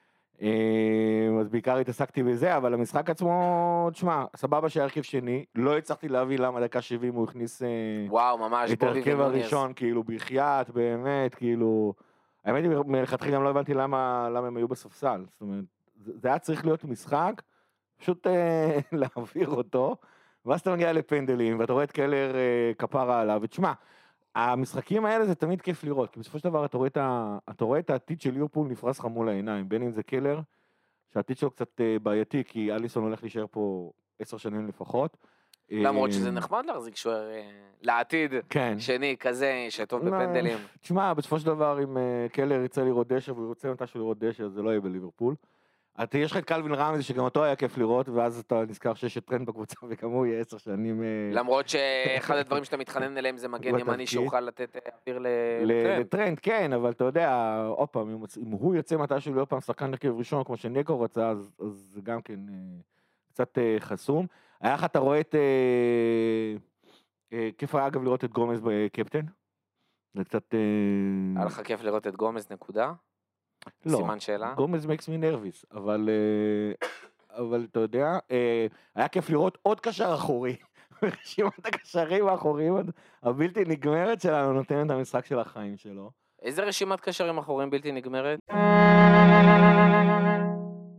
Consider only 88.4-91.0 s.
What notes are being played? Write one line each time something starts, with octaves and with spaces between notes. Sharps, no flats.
F3 G#3